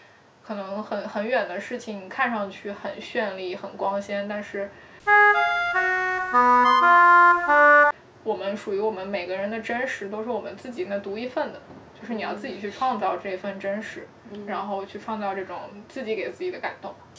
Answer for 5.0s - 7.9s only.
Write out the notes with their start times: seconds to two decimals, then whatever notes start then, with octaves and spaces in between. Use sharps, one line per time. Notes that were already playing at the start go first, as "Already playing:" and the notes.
5.07 G#4
5.34 F5
5.74 F#4
6.33 B3
6.64 C6
6.82 F4
7.48 D4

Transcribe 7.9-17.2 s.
我们属于我们每个人的真实都是我们自己那独一份的，就是你要自己去创造这份真实，然后去创造这种自己给自己的感动。